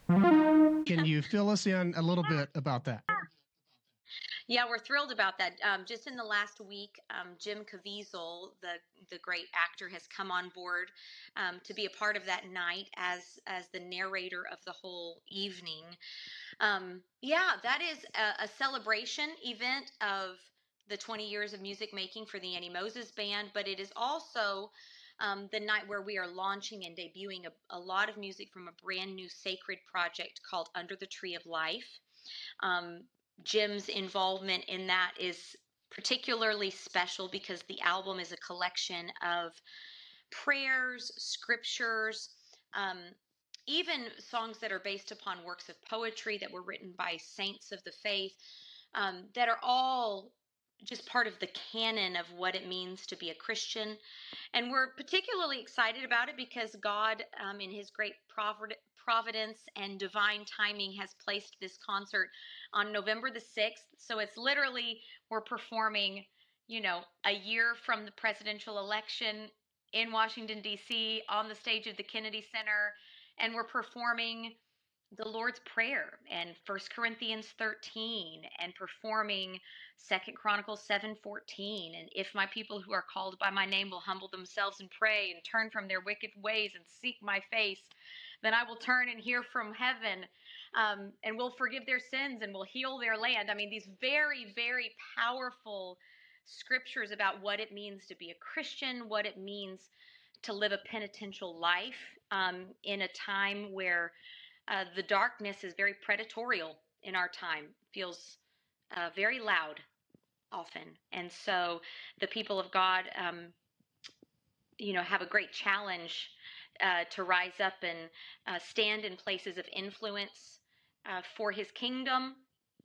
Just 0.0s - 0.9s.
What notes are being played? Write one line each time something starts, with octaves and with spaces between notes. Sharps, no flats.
F3
G3
F4
D#4